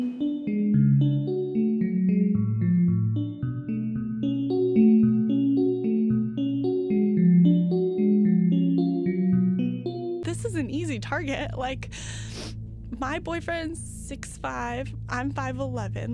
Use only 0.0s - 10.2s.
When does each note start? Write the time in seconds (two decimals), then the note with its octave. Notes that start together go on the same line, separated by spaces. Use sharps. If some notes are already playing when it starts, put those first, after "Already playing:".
Already playing: B3
0.21 D4
0.47 G#3
0.74 C#3
1.01 D4
1.27 F#4
1.55 A3
1.81 F#3
2.09 G#3
2.35 A2
2.61 F3
2.88 A2
3.16 D4
3.43 B2
3.69 A3
3.96 B2
4.23 C#4
4.50 F#4
4.76 A3
5.03 B2
5.30 C#4
5.57 F#4
5.84 A3
6.10 B2
6.37 C#4
6.64 F#4
6.90 G#3
7.17 F3
7.45 D4
7.71 F#4
7.98 G#3
8.25 F3
8.52 C#4
8.78 F4
9.06 F#3
9.33 B2
9.59 B3
9.86 F4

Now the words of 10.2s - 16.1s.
this is an easy target. Like my boyfriend's six five, I'm 5'11.